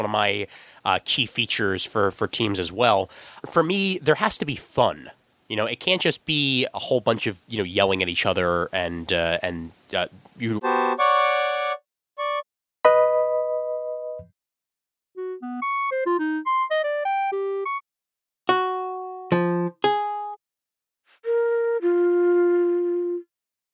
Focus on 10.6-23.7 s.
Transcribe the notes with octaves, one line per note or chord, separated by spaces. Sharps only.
B3 F#4 G4 C5 A5
C#5 D5 F#5 C#6 D6
D5 C#6
B4 D#5 B5
F#4
B3
C#6
C5
F4
D#4
C6
D#5
D5
G5
G4
C#6
F#4
F3
G#4
A#4
F4